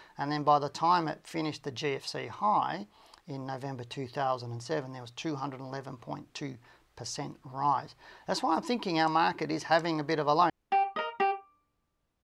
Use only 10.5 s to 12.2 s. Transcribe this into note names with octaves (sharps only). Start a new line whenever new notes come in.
G4
A#4 D#5
G4